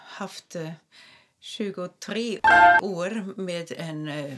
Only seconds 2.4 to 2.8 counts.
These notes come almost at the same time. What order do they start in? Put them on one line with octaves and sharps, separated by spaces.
A5 G6 F5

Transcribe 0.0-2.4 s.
haft eh, 23